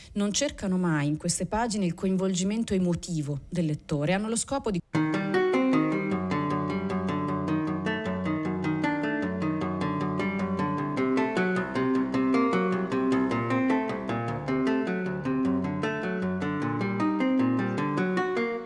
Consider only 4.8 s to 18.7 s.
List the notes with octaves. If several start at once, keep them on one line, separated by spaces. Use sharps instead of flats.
D#3
G3
F#4
C4
D#3
G3
F#2
D3
F#2
G3
F#2
D3
F#2
D#3
F#2
A3
F#2
D#3
F#2
D#3
D4
A3
F#2
D#3
F#2
D3
F#2
G3
F#2
D3
C2
C3
A3
F#3
C2
C3
C2
C3
A#3
F#3
C2
C3
C2
A#2
C4
A3
C2
A#2
D2
C3
A3
F#3
D2
C3
F#2
D3
A3
F#3
F#2
D3
A#2
G3
D#4
C4
A#2
G3
D3
F#3
F#4
A#3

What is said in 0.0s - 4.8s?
non cercano mai in queste pagine il coinvolgimento emotivo del lettore, hanno lo scopo di